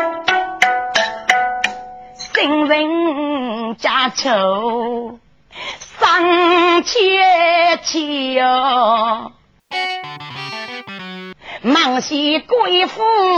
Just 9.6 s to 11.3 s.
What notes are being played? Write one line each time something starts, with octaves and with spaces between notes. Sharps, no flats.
C#4 F#4
D3
D3
B2
C#3 G4
A3
B3
G3
F#3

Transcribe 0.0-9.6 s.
新人家丑，上切切哟，